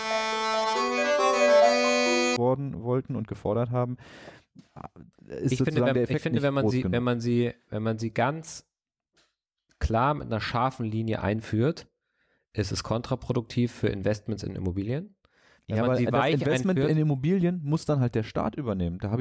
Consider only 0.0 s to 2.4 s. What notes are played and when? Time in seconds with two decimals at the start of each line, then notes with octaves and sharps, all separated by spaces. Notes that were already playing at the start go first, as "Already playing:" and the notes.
Already playing: A3
0.11 E5
0.32 A4
0.54 E5
0.66 A3
0.75 B3 G4
0.90 B3
0.98 D5
1.04 D4
1.18 C4 G4
1.33 B3
1.40 D5
1.47 A3
1.62 B3 F5
1.84 C6
2.06 F4